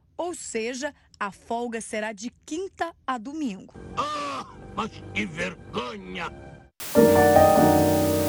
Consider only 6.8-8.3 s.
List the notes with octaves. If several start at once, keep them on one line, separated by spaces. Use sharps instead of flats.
F#2 D#3 A3 D4 A#4 D5
D5 F#5
D#5 G5
F#2 D#3 A3 D4 D5 F#5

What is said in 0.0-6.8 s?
Ou seja, a folga será de quinta a domingo. Ah, mas que vergonha!